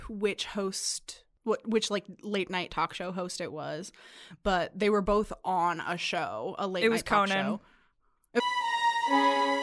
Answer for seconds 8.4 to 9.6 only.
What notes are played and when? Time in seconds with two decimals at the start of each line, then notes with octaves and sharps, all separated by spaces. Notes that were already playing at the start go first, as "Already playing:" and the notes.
Already playing: B5
8.63 A#5
9.08 C#4 G#4 B5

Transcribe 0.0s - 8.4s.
which host, which like late night talk show host it was, but they were both on a show, a late It was night talk Conan. show. It